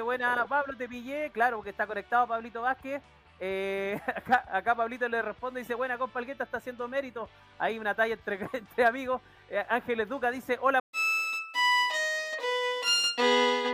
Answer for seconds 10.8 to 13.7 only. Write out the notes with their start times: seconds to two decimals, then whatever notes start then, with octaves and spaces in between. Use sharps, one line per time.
10.95 E6
11.54 B5
11.92 D#5
12.40 B4
12.84 F6
13.17 B3 G#4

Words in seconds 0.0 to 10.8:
buena, Pablo, te pillé. Claro, que está conectado Pablito Vázquez. Eh, acá, Pablito le responde, dice, buena compa Elgueta, está haciendo mérito. Ahí una talla entre, entre amigos. Eh, Ángeles Duca dice, hola